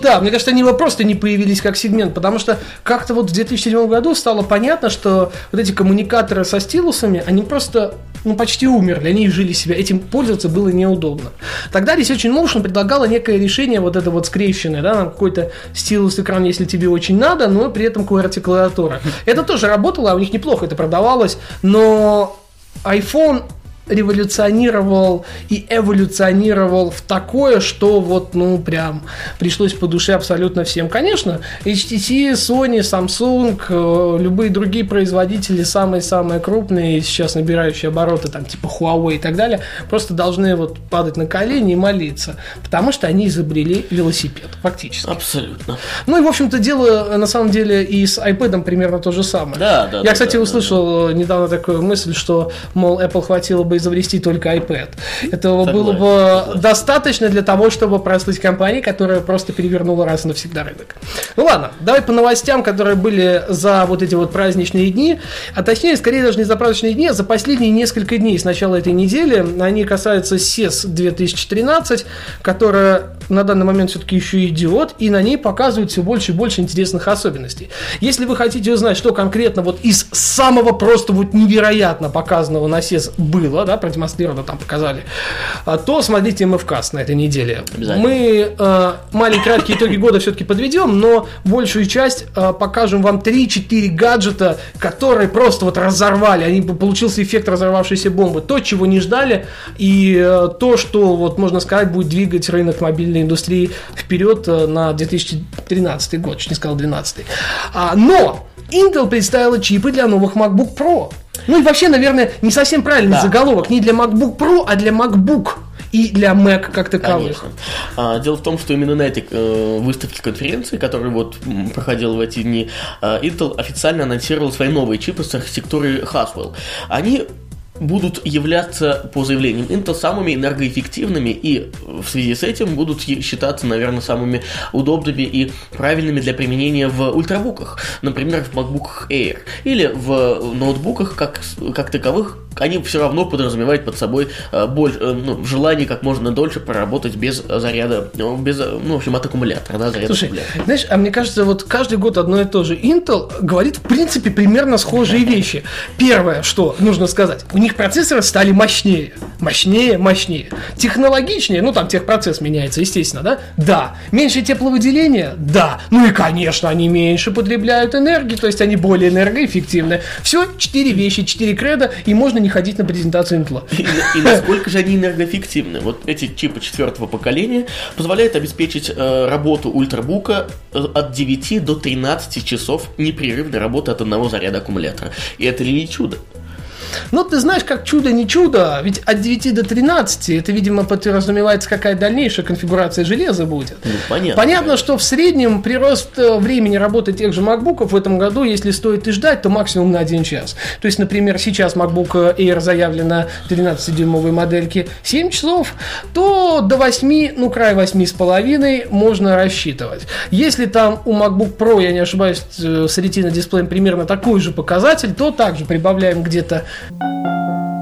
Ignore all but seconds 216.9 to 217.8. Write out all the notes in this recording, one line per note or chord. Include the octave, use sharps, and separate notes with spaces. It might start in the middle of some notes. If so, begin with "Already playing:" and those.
Already playing: F3
C#4 F#5
F3 F5
F3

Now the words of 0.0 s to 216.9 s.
да, мне кажется, они просто не появились как сегмент, потому что как-то вот в 2007 году стало понятно, что вот эти коммуникаторы со стилусами, они просто ну, почти умерли, они жили себя, этим пользоваться было неудобно. Тогда Research in Motion предлагала некое решение, вот это вот скрещенное, да, там какой-то стилус экран, если тебе очень надо, но при этом QWERTY клавиатура. Это тоже работало, а у них неплохо это продавалось, но iPhone революционировал и эволюционировал в такое, что вот, ну, прям пришлось по душе абсолютно всем. Конечно, HTC, Sony, Samsung, э, любые другие производители, самые-самые крупные, сейчас набирающие обороты, там, типа Huawei и так далее, просто должны вот падать на колени и молиться, потому что они изобрели велосипед, фактически. Абсолютно. Ну и, в общем-то, дело, э, на самом деле, и с iPad примерно то же самое. Да, да, Я, да, кстати, да, услышал э, недавно такую мысль, что, мол, Apple хватило бы изобрести только iPad. Этого было Согласен, бы согласен. достаточно для того, чтобы прослыть компании, которая просто перевернула раз и навсегда рынок. Ну ладно, давай по новостям, которые были за вот эти вот праздничные дни, а точнее, скорее даже не за праздничные дни, а за последние несколько дней с начала этой недели. Они касаются CES 2013, которая на данный момент все-таки еще идет, и на ней показывают все больше и больше интересных особенностей. Если вы хотите узнать, что конкретно вот из самого просто вот невероятно показанного на CES было, да, продемонстрировано там показали, а, то смотрите МФКС на этой неделе. Мы э, маленькие краткие итоги года все-таки подведем, но большую часть э, покажем вам 3-4 гаджета, которые просто вот разорвали, они, получился эффект разорвавшейся бомбы. То, чего не ждали, и э, то, что, вот можно сказать, будет двигать рынок мобильной индустрии вперед э, на 2013 год, чуть не сказал 2012. А, но Intel представила чипы для новых MacBook Pro. Ну и вообще, наверное, не совсем правильный Да. заголовок. Не для MacBook Pro, а для MacBook и для Mac как таковых. Конечно. А, дело в том, что именно на этой э, выставке конференции, которая вот проходила в эти дни, э, Intel официально анонсировал свои новые чипы с архитектурой Haswell. Они будут являться, по заявлениям Intel, самыми энергоэффективными и в связи с этим будут считаться, наверное, самыми удобными и правильными для применения в ультрабуках. Например, в MacBook Air. Или в ноутбуках, как, как таковых, они все равно подразумевают под собой э, боль- э, ну, желание как можно дольше проработать без заряда, без, э, ну, в общем, от аккумулятора, да, заряда Слушай, аккумулятора. знаешь, а мне кажется, вот каждый год одно и то же. Intel говорит, в принципе, примерно схожие вещи. Первое, что нужно сказать, у них процессоры стали мощнее. Мощнее, мощнее. Технологичнее, ну там техпроцесс меняется, естественно, да? Да. Меньше тепловыділения? Да. Ну и, конечно, они меньше потребляют энергии, то есть они более энергоэффективны. Все, четыре вещи, четыре креда, и можно не ходить на презентацию Intel. И, и насколько же они энергоэффективны? Вот эти чипы четвертого поколения позволяют обеспечить э, работу ультрабука э, от 9 до 13 часов непрерывной работы от одного заряда аккумулятора. И это ли не чудо? Ну, ты знаешь, как чудо не чудо, ведь от 9 до 13, это, видимо, подразумевается, какая дальнейшая конфигурация железа будет. Ну, понятно. Понятно, что в среднем прирост э, времени работы тех же MacBook в этом году, если стоит и ждать, то максимум на 1 час. То есть, например, сейчас MacBook Air заявлено 13-дюймовой модельки 7 часов, то до 8, ну, край 8,5 можно рассчитывать. Если там у MacBook Pro, я не ошибаюсь, э, с Retina дисплеем примерно такой же показатель, то также прибавляем где-то